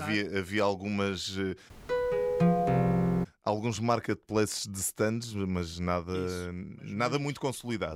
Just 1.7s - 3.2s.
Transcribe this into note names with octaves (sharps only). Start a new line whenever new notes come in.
B4
G#3
F3
C2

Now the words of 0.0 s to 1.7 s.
havia, havia algumas, uh,